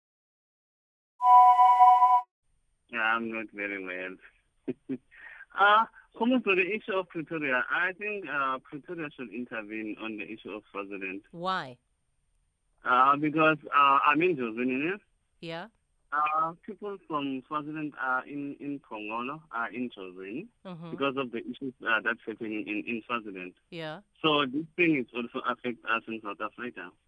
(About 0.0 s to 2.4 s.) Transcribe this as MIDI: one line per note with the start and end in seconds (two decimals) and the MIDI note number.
1.23 2.17 78
1.23 2.17 83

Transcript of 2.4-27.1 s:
Yeah, I'm not very well. uh, Komuto, the issue of Pretoria, I think uh, Pretoria should intervene on the issue of Swaziland. Why? Uh, because uh, I'm in Jozini. Yeah. Uh, people from Swaziland are in in Pongola, are in Jozini mm-hmm. because of the issues uh, that's happening in, in Swaziland. Yeah. So this thing is also affect us in South Africa.